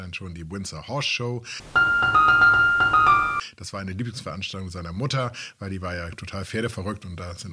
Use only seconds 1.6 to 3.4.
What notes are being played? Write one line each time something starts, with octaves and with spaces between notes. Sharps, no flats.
F6
F6
D#6
F6
F6
F6
F6
D#6
D6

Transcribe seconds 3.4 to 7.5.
Das war eine Lieblingsveranstaltung seiner Mutter, weil die war ja total pferdeverrückt und da sind